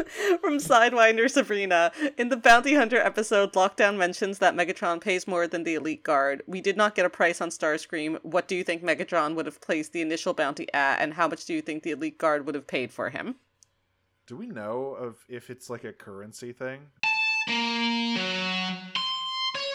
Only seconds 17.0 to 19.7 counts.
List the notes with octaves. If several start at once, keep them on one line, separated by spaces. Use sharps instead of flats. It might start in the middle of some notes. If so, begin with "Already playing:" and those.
A5
A#3
F#3
C6
C#5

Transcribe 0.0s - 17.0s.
from Sidewinder Sabrina. In the Bounty Hunter episode, Lockdown mentions that Megatron pays more than the Elite Guard. We did not get a price on Starscream. What do you think Megatron would have placed the initial bounty at, and how much do you think the Elite Guard would have paid for him? do we know of if it's like a currency thing?